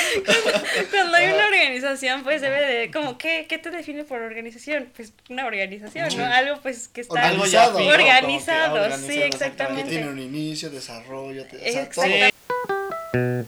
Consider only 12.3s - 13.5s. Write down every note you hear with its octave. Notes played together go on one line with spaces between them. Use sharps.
B4
G4
E5
B2